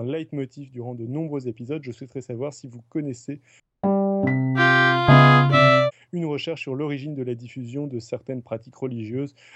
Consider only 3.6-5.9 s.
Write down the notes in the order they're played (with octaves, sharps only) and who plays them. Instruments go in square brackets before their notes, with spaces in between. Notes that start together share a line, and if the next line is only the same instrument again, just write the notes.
[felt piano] G3
C3 B6
[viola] F4 [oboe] G4
[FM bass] C#3 [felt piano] B3 D#5 E5 [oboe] G#4
[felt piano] C3 [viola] D5 [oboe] E5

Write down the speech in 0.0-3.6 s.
leitmotiv durant de nombreux épisodes. Je souhaiterais savoir si vous connaissez